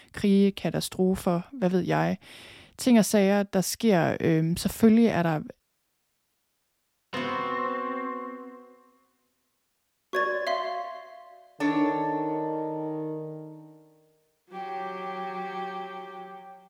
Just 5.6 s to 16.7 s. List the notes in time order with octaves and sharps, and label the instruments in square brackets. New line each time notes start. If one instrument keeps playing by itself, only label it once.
[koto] B3 F#4 [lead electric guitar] C4
[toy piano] F#4 C#5 D5 [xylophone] C#6 G#6 A6
[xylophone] E5 F5 C6
[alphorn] D#3 [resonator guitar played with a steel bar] D4 A4 C#5
[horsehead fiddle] F#3 G4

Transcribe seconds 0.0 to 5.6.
krige, katastrofer, hvad ved jeg, ting og sager, der sker. Øh, selvfølgelig er der